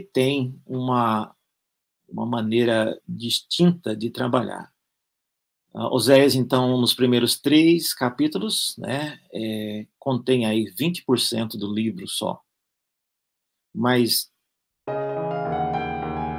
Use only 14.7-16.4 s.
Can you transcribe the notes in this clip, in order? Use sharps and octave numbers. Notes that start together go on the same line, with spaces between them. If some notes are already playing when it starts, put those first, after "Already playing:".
C#3 D#5
D#5
E3
F5
D#2
F#5
D#2 G5
D#2
G#5